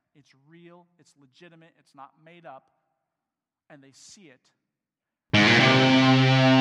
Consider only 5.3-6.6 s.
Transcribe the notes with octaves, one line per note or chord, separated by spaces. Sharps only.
G#2
A#2
C3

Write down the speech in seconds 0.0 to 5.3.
It's real, it's legitimate, it's not made up, and they see it.